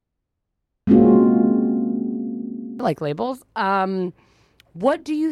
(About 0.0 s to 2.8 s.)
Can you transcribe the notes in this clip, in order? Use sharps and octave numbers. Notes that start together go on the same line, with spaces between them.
G#3 A#3 C4 C#4 F4 F#4